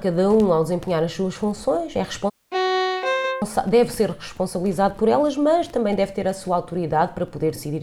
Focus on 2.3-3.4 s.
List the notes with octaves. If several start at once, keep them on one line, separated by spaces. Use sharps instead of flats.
F#4
C5